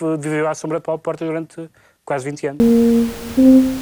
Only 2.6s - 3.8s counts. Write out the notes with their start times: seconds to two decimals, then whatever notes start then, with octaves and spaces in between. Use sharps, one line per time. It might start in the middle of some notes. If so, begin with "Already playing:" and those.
Already playing: A#3
3.38 C4